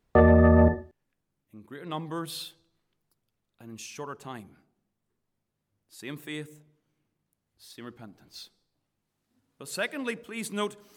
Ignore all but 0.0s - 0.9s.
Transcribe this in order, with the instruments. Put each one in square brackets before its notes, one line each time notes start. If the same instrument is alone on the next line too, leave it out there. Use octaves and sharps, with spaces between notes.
[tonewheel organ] E2 A#3 F#4 D5 D#5 A5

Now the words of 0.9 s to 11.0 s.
in greater numbers and in shorter time. Same faith, same repentance. But secondly, please note